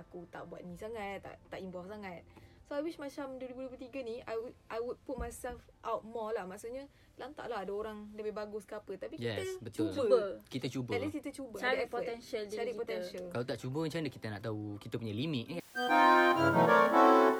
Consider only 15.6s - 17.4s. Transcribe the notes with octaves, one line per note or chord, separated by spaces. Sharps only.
B3 G6
C4 D#4 F4 G5
G2 C#3 E4 F6
B2 E3 F#3 A3 D#4
A3 C4 A#4 C#5 D5
C4 C#4 E4 F#4 A4